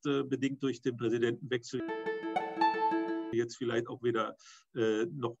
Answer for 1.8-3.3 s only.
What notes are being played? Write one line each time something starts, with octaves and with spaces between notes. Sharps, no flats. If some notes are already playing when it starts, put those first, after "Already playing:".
Already playing: E4
A4
A4
E4
F#5
A4
E4 A5
A4
E4
E4